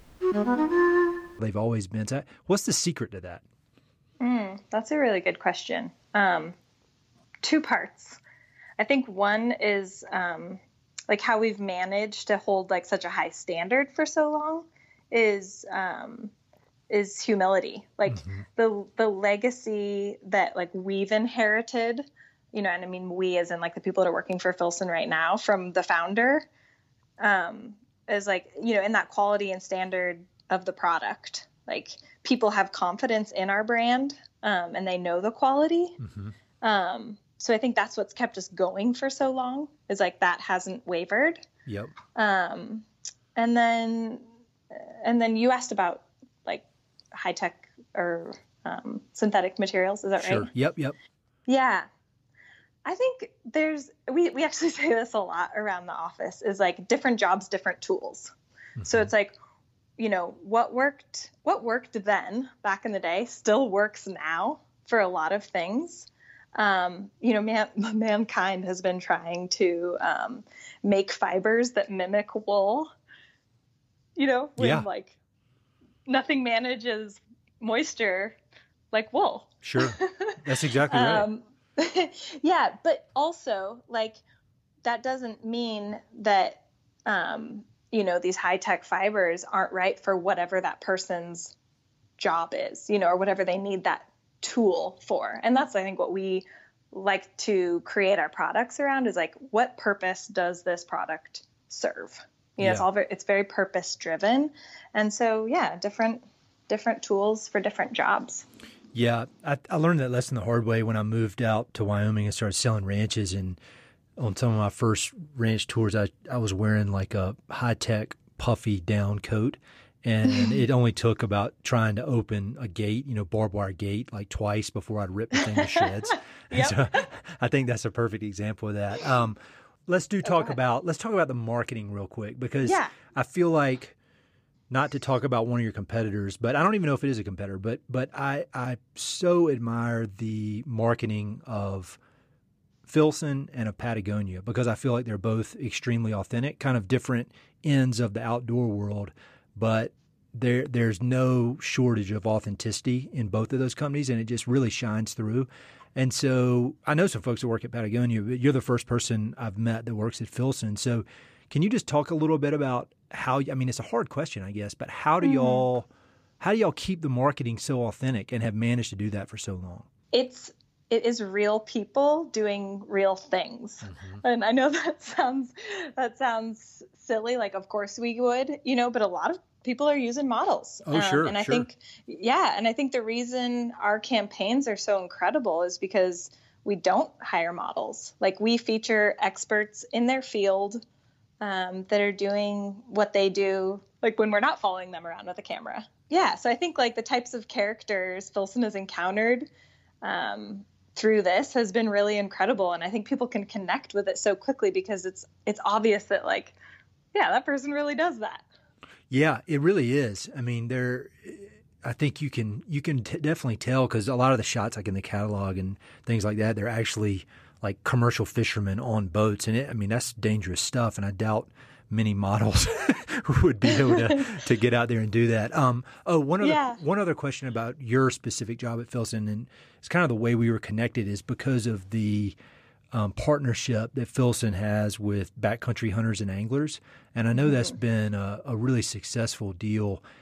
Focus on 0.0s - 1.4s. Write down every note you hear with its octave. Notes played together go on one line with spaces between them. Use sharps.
F#4
G#3
B3
D#4
F4